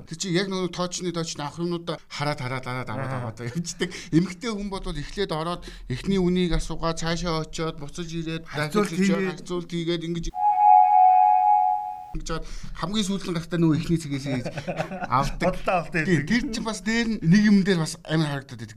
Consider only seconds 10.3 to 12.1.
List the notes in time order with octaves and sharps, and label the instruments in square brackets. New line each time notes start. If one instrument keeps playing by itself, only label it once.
[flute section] F#5 G#5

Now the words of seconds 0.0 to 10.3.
Тэр чи яг нөгөө тоочны тоочны авах юмнуудаа хараад хараад хараад аваад аваад явждаг. Эмэгтэй хүн бол эхлээд ороод эхний үнийг асуугаа цаашаа очиод буцаж ирээд хацуулт хийгээд ингэж